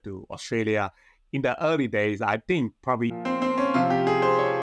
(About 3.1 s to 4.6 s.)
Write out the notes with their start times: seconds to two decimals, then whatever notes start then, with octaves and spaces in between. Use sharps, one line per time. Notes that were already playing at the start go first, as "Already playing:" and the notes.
Already playing: A#2 F3
3.25 C4
3.42 C4
3.58 C#4
3.74 C3 F3 F4
3.90 G4
4.07 G#4
4.22 C5
4.39 C#5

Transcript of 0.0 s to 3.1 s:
to Australia in the early days, I think probably